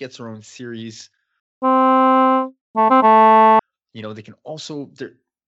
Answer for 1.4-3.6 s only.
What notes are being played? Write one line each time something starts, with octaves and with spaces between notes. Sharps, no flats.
C4
A3
C4
A3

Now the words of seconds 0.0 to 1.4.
gets her own series,